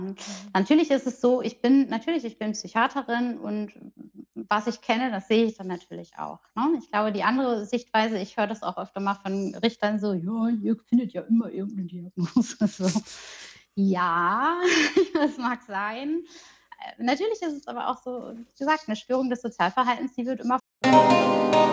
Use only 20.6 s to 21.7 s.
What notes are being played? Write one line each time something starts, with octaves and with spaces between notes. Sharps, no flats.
D#3 G#3 B3 C4 D4 G4
D#4
F4
D#4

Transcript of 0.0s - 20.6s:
Mhm. Natürlich ist es so, ich bin, natürlich, ich bin Psychiaterin und was ich kenne, das sehe ich dann natürlich auch. Ne? Ich glaube, die andere Sichtweise, ich höre das auch öfter mal von Richtern so, ja, ihr findet ja immer irgendeine Diagnose. so. Ja, das mag sein. Natürlich ist es aber auch so, wie gesagt, eine Störung des Sozialverhaltens, die wird immer